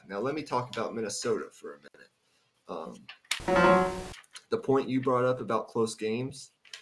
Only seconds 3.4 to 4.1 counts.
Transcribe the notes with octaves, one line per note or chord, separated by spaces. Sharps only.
F#3
F3
F#3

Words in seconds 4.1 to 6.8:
the point you brought up about close games,